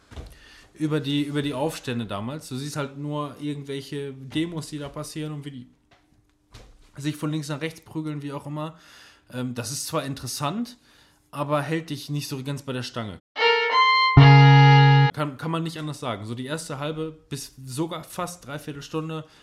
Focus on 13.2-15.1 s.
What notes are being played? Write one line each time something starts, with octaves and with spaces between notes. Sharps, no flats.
A4 A#4
C6
C#3 G#4 A#4